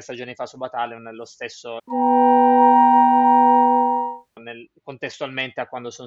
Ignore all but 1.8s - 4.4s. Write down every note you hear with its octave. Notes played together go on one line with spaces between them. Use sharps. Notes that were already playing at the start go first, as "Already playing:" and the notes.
B3 B4 G5 A#5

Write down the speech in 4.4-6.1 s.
nel, contestualmente a quando sono